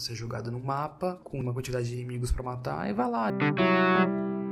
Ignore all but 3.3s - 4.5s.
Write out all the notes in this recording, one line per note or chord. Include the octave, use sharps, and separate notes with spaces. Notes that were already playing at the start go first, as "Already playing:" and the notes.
Already playing: C3 G3
D3
F#3 E4
G3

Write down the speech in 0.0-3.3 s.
Você é jogado no mapa com uma quantidade de inimigos para matar e vai lá,